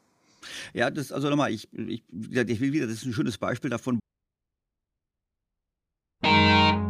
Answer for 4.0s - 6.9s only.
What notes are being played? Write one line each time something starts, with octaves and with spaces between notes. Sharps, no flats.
F#2 G#3 D#4 A#4